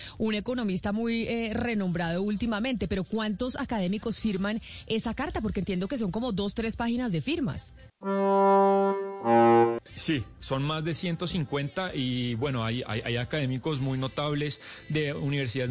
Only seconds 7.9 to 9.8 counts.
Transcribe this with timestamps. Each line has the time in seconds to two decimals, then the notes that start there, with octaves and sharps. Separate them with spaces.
8.04 G3
9.22 A#2